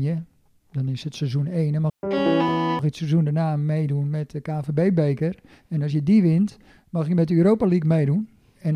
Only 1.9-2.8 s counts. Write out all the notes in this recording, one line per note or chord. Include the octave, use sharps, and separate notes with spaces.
G3
C#4
G3
E3
B3
E3